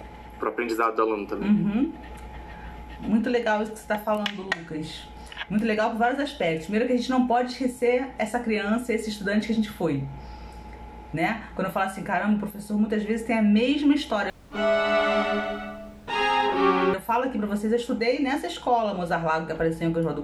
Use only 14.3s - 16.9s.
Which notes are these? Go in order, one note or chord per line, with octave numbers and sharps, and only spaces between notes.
G#3 D4 E5 F#5
C4 G#4 G#5 A#5
F#3 C#4 F#4 G4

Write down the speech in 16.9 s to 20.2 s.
Eu falo aqui para vocês, eu estudei nessa escola, Mozart Lago, que apareceu em Oswaldo